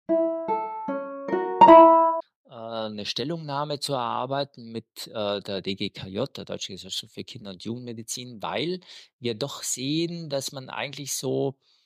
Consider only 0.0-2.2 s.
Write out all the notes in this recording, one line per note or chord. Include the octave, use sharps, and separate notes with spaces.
E4
A4
C#4
F#4 A#4
A#5
E4 B5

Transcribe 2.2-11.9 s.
äh, eine Stellungnahme zu erarbeiten mit äh, der DGKJ, der Deutschen Gesellschaft für Kinder- und Jugendmedizin, weil wir doch sehen, dass man eigentlich so